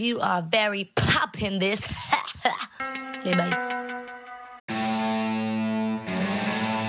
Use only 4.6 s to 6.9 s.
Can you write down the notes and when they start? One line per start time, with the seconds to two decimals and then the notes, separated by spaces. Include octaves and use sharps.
4.70 A2
6.08 F#2
6.21 G2
6.34 G#2
6.46 A2